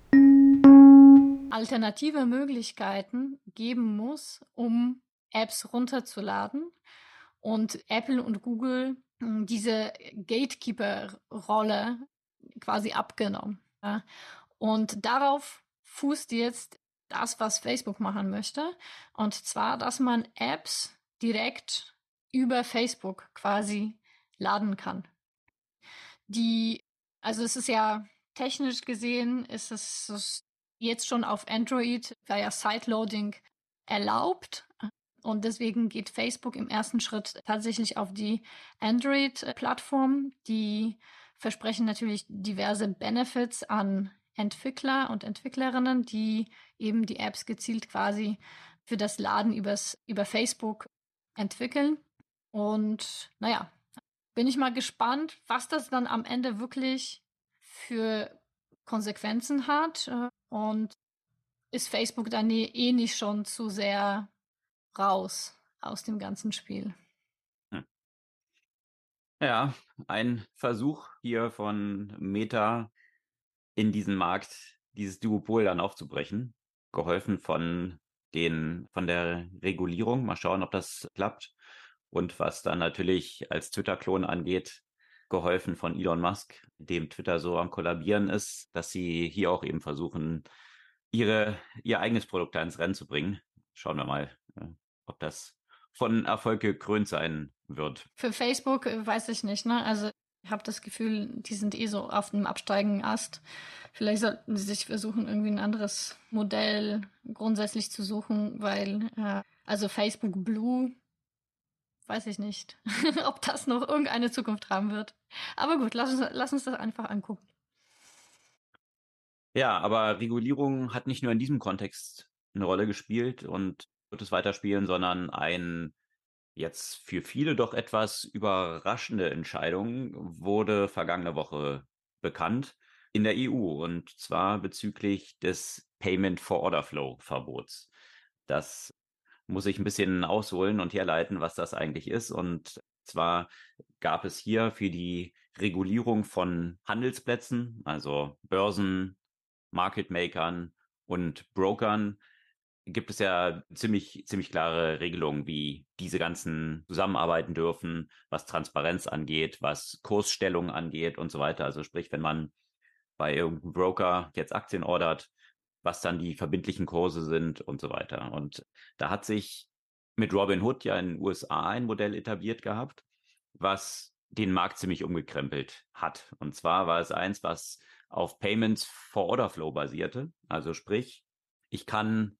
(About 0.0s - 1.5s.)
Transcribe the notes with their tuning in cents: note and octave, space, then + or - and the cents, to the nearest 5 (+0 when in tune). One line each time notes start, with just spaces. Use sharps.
C#4 -15
C#4 -15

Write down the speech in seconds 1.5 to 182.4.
alternative Möglichkeiten geben muss, um Apps runterzuladen und Apple und Google hm, diese Gatekeeper-Rolle quasi abgenommen. Und darauf fußt jetzt das, was Facebook machen möchte. Und zwar, dass man Apps direkt über Facebook quasi laden kann. Die, also es ist ja technisch gesehen, ist es jetzt schon auf Android via Sideloading erlaubt. Und deswegen geht Facebook im ersten Schritt tatsächlich auf die Android-Plattform. Die versprechen natürlich diverse Benefits an Entwickler und Entwicklerinnen, die eben die Apps gezielt quasi für das Laden übers, über Facebook entwickeln. Und naja, bin ich mal gespannt, was das dann am Ende wirklich für Konsequenzen hat. Und ist Facebook dann eh, nicht schon zu sehr raus aus dem ganzen Spiel? Hm. Ja, ein Versuch hier von Meta in diesen Markt dieses Duopol dann aufzubrechen, geholfen von den, von der Regulierung. Mal schauen, ob das klappt. Und was dann natürlich als Twitter-Klon angeht, geholfen von Elon Musk, dem Twitter so am Kollabieren ist, dass sie hier auch eben versuchen, ihre, ihr eigenes Produkt da ins Rennen zu bringen. Schauen wir mal, äh, ob das von Erfolg gekrönt sein wird. Für Facebook äh, weiß ich nicht, ne? Also Ich habe das Gefühl, die sind eh so auf dem absteigenden Ast. Vielleicht sollten sie sich versuchen, irgendwie ein anderes Modell grundsätzlich zu suchen, weil äh, also Facebook Blue, weiß ich nicht, ob das noch irgendeine Zukunft haben wird. Aber gut, lass uns, lass uns das einfach angucken. Ja, aber Regulierung hat nicht nur in diesem Kontext eine Rolle gespielt und wird es weiterspielen, sondern ein jetzt für viele doch etwas überraschende Entscheidung wurde vergangene Woche bekannt in der EU und zwar bezüglich des Payment for Order Flow Verbots. Das muss ich ein bisschen ausholen und herleiten, was das eigentlich ist. Und zwar gab es hier für die Regulierung von Handelsplätzen, also Börsen, Market Makern und Brokern, gibt es ja ziemlich, ziemlich klare Regelungen, wie diese ganzen zusammenarbeiten dürfen, was Transparenz angeht, was Kursstellung angeht und so weiter. Also sprich, wenn man bei irgendeinem Broker jetzt Aktien ordert, was dann die verbindlichen Kurse sind und so weiter. Und da hat sich mit Robinhood ja in den USA ein Modell etabliert gehabt, was den Markt ziemlich umgekrempelt hat. Und zwar war es eins, was auf Payments for Order Flow basierte. Also sprich, ich kann